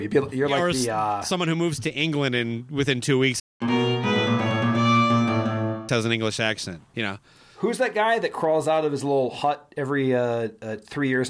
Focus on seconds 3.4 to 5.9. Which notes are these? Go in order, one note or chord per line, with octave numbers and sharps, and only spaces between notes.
A#2
B2 A#4
G#2 B4
A2
A#2
A2 C#5
A2
A#2
A#2 D5
A#2
A2
A2